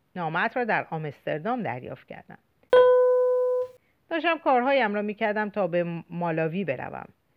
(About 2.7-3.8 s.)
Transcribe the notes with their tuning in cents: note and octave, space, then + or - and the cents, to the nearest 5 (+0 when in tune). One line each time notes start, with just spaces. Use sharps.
B4 +25